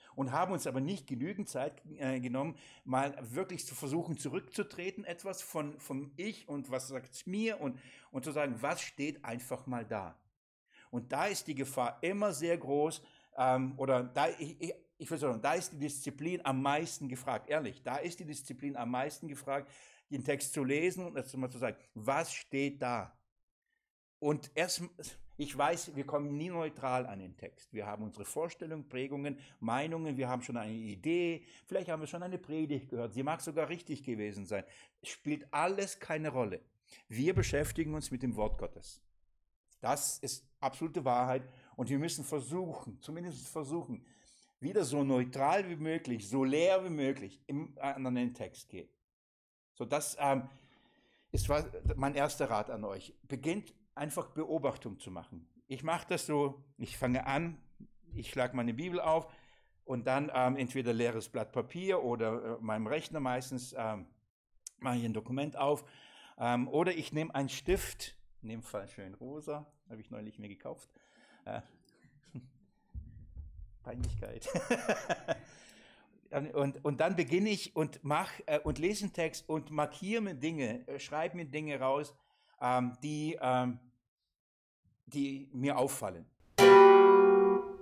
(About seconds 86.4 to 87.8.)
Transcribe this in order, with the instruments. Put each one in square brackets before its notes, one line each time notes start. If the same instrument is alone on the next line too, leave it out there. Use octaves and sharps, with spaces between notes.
[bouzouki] G3 A#3 F#4 B4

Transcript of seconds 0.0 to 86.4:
und haben uns aber nicht genügend Zeit äh, genommen, mal wirklich zu versuchen, zurückzutreten, etwas von, vom Ich und was sagt es mir und, und zu sagen, was steht einfach mal da. Und da ist die Gefahr immer sehr groß, ähm, oder da, ich, ich, ich will sagen, da ist die Disziplin am meisten gefragt, ehrlich, da ist die Disziplin am meisten gefragt, den Text zu lesen und dazu mal zu sagen, was steht da? Und erst, ich weiß, wir kommen nie neutral an den Text. Wir haben unsere Vorstellungen, Prägungen, Meinungen, wir haben schon eine Idee, vielleicht haben wir schon eine Predigt gehört, sie mag sogar richtig gewesen sein. Es spielt alles keine Rolle. Wir beschäftigen uns mit dem Wort Gottes. Das ist absolute Wahrheit und wir müssen versuchen, zumindest versuchen, wieder so neutral wie möglich, so leer wie möglich im, an den Text gehen. So, das ähm, ist mein erster Rat an euch. Beginnt einfach Beobachtung zu machen. Ich mache das so, ich fange an, ich schlage meine Bibel auf und dann ähm, entweder leeres Blatt Papier oder äh, meinem Rechner meistens ähm, mache ich ein Dokument auf ähm, oder ich nehme einen Stift, in dem Fall schön rosa, habe ich neulich mir gekauft. Äh, Peinlichkeit. und, und dann beginne ich und mach äh, und lese einen Text und markiere mir Dinge, äh, schreibe mir Dinge raus, ähm, die, ähm, die mir auffallen.